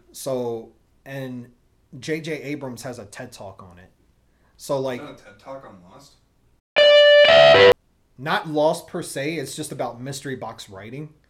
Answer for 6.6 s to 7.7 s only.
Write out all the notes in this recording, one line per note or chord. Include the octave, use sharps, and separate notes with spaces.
D5
D5 E5
G4 B4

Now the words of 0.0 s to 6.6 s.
So and J.J. Abrams has a TED talk on it. So like Is TED talk on Lost?